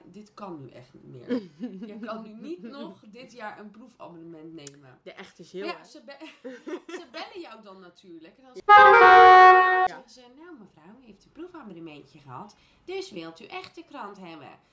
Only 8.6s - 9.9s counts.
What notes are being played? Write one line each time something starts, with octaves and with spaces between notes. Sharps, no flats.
G#4
C5
G4
A#4
F#4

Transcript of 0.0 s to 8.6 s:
dit kan nu echt niet meer. Je kan nu niet nog dit jaar een proefabonnement nemen. De echte is heel ja, ze, be- ze bellen jou dan natuurlijk. En dan Ja.